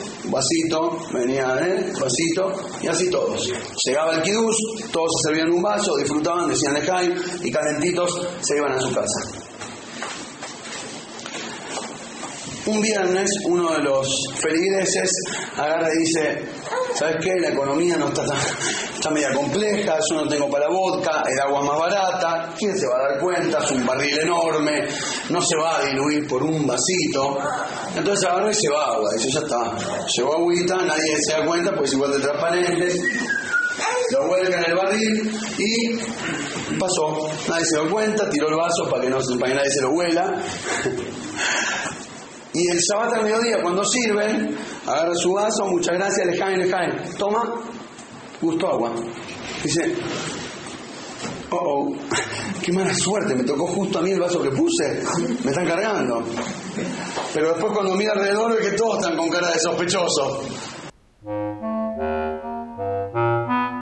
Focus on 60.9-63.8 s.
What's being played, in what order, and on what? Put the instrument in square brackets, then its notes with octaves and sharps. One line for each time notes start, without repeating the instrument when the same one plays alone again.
[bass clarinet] G#2
A3
D#2
A#3
G2
A#2
B3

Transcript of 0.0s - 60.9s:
vasito, venía él, vasito, y así todos. Llegaba el kiddush, todos se servían un vaso, disfrutaban, decían lejaim, y calentitos se iban a su casa. Un viernes uno de los feligreses agarra y dice, ¿sabes qué? La economía no está tan, está media compleja, yo no tengo para vodka, el agua más barata, ¿quién se va a dar cuenta? Es un barril enorme, no se va a diluir por un vasito. Entonces agarra y se va agua, dice, ya está, llevó agüita, nadie se da cuenta, pues igual de transparente, lo vuelca en el barril y pasó. Nadie se dio cuenta, tiró el vaso para que, no, para que nadie se lo huela. Y el sábado al mediodía, cuando sirven, agarra su vaso, muchas gracias, le caen, le caen. Toma, gusto agua. Dice, oh, oh, qué mala suerte, me tocó justo a mí el vaso que puse, me están cargando. Pero después cuando mira alrededor ve que todos están con cara de sospechoso.